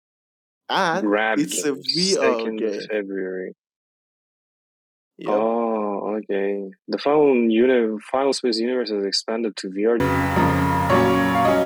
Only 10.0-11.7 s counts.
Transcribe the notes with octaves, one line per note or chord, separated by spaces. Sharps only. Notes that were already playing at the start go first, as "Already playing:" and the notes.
Already playing: F2 C#3 F#3 B4
F2 C#3 F3 A#4
A#2 F#3 C#4 C#5
F5
F#3 C#4 D#5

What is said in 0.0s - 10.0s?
and Grabbed it's a VR game. February. Yep. Oh, okay. The final uni- Final Space universe has expanded to VR.